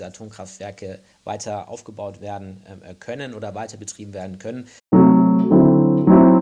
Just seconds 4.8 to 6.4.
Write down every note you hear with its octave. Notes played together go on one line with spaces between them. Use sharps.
C3 F#3 A3
D3 F#3 C4 E4
F#3 C4 E4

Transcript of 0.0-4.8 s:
Atomkraftwerke weiter aufgebaut werden äh, können oder weiter betrieben werden können.